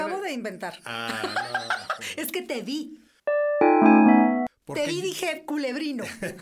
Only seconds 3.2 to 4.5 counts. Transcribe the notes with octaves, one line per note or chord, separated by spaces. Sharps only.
D5
D#4 F4 A4 G5 G#5 D7
A3 C#4 D#4 G#5
B3 E5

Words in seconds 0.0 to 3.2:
acabo de inventar. Ah, Es que te vi.